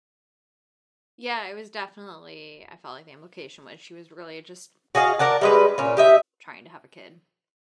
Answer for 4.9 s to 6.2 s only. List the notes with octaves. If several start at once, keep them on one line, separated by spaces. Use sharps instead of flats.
F#4 G#4 D#5 F5
A#4 D5 F#5 A5
G3 G#3 B4
A#2 C#4
G4 D#5 E5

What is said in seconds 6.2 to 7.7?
trying to have a kid.